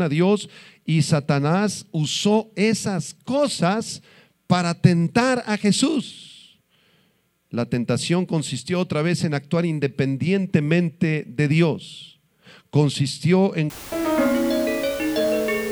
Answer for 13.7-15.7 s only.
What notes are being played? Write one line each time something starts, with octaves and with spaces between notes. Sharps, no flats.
E4
D#4
B3 C#4
E4
D#5
A4
C#5
D#4
A3 D#5
B4
G#4